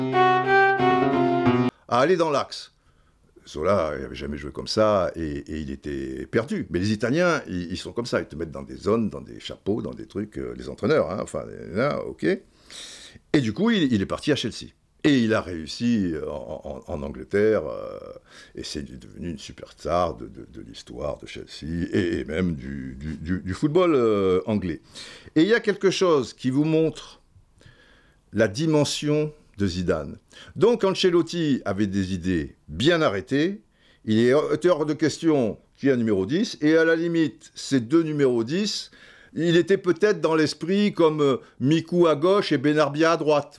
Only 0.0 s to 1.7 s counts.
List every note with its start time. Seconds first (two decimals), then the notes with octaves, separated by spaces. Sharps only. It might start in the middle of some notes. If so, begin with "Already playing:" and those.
Already playing: C3
0.13 F#4
0.46 G4
0.79 C3 F#4
0.90 C3
1.02 C#3
1.13 C3 F4
1.46 B2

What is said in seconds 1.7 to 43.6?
à aller dans l'axe. Zola, il n'avait jamais joué comme ça et, il était perdu. Mais les Italiens, ils, sont comme ça, ils te mettent dans des zones, dans des chapeaux, dans des trucs, euh, les entraîneurs, hein, enfin, là, ok. Et du coup, il est parti à Chelsea. Et il a réussi euh, en, Angleterre, euh, et c'est devenu une superstar de, de, l'histoire de Chelsea et, même du, football euh, anglais. Et il y a quelque chose qui vous montre la dimension de Zidane. Donc Ancelotti avait des idées bien arrêtées, il est hors de question ait un numéro 10, et à la limite, ces deux numéros 10, il était peut-être dans l'esprit comme euh, Mikou à gauche et Benarbia à droite.